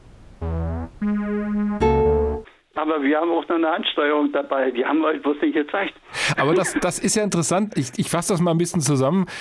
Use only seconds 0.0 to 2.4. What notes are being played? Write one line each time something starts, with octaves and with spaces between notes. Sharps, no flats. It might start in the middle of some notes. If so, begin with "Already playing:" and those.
E2
G#3
C#2 A#3 F#4 A4
D2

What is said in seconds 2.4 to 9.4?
Aber wir haben auch noch eine Handsteuerung dabei. Die haben wir euch bloß nicht gezeigt. Aber das, das ist ja interessant. Ich, ich fasse das mal ein bisschen zusammen,